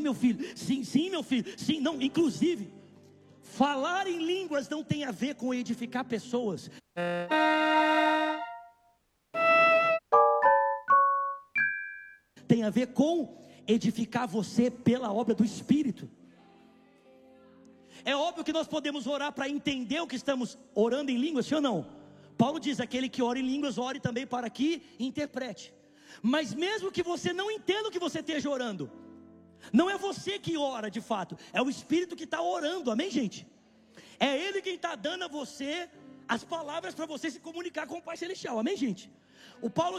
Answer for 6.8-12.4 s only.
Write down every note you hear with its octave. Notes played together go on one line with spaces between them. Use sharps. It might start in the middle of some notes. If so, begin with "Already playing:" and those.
F3
D#4 F5 A#5
E5
A#4 D5 G5 G#5 B5 D6
C#5 A5 B5 A6
C#5 C#6 F#6
G6 G#6 D7